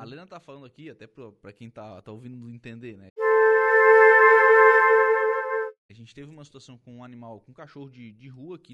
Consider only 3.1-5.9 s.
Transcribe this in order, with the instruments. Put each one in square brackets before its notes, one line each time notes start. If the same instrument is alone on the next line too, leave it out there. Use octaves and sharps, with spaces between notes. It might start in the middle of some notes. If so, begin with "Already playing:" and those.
[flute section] A4 C5